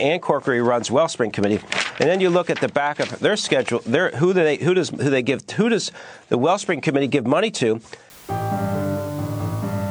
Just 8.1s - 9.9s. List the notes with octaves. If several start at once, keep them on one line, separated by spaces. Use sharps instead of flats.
A1 G4 G5
G2
D3
D3
A1
A1
G2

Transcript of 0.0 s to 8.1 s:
Ann Corkery runs Wellspring Committee. And then you look at the back of their schedule. Their, who do they who does who they give who does the Wellspring Committee give money to?